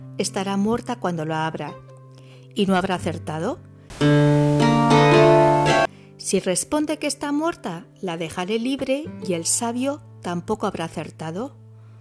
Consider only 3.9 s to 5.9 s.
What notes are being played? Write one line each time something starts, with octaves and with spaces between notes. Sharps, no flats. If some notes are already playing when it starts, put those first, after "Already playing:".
D3
A#3 A#4
D3 A4 B4 D#5
A3 F4
C#5 E5 F5 G5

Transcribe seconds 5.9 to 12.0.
Si responde que está muerta, la dejaré libre y el sabio tampoco habrá acertado.